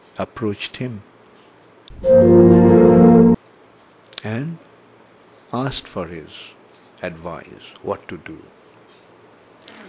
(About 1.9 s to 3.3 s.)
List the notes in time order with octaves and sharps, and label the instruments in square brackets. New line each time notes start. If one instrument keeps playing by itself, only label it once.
[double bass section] G2 F3 A#3 [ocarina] C5
[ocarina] F4
E4
F4
A4